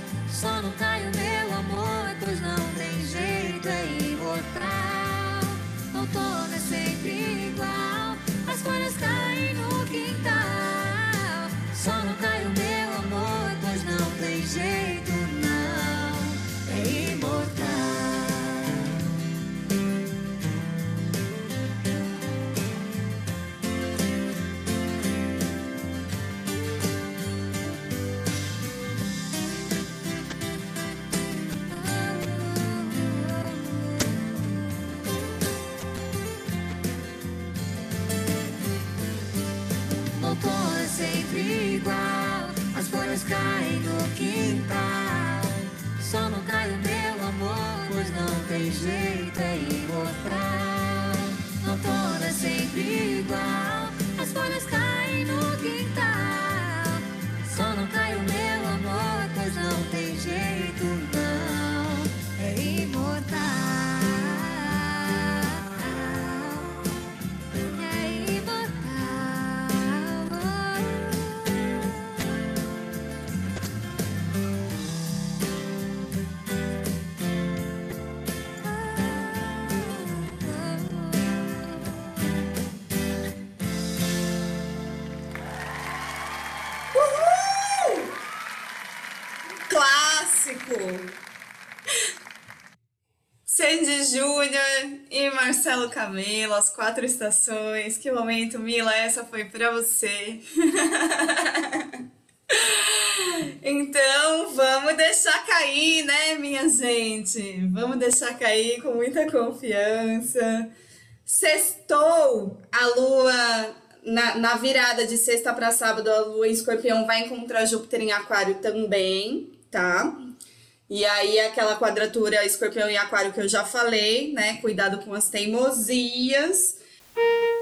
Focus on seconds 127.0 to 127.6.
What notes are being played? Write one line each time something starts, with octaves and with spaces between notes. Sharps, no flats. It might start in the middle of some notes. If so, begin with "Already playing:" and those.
A#4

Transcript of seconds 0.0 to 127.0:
Só não cai o meu amor, pois não tem jeito, é imortal. Outono é Marcelo Camelo, as quatro estações. Que momento, Mila, essa foi pra você. Então, vamos deixar cair, né, minha gente? Vamos deixar cair com muita confiança. Sextou, a lua, na, na virada de sexta para sábado, a lua em escorpião vai encontrar Júpiter em aquário também, tá? E aí, aquela quadratura escorpião e aquário que eu já falei, né? Cuidado com as teimosias.